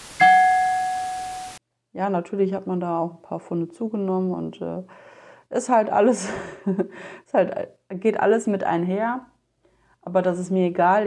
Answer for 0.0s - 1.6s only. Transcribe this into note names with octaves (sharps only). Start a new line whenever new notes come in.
F#5 G#6 C7